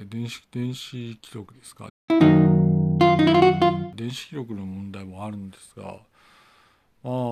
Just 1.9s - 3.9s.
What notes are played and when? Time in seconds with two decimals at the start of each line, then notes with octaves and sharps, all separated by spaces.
2.10 E4
2.20 F#2 D#3 F#3 A#3 D#4
3.01 F4
3.19 D#4
3.27 E4
3.34 F4
3.42 F#4
3.62 F4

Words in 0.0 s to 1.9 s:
電子電子記録ですか。